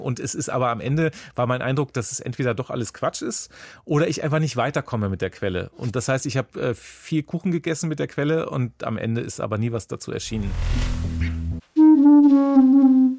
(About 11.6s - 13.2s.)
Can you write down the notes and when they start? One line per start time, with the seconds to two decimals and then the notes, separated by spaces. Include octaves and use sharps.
11.77 D#4
11.96 C#4
12.03 D4
12.23 D4
12.29 C#4
12.56 C4
12.73 C#4
12.82 C4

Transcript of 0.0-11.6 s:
Und es ist aber am Ende war mein Eindruck, dass es entweder doch alles Quatsch ist oder ich einfach nicht weiterkomme mit der Quelle. Und das heißt, ich habe äh, viel Kuchen gegessen mit der Quelle und am Ende ist aber nie was dazu erschienen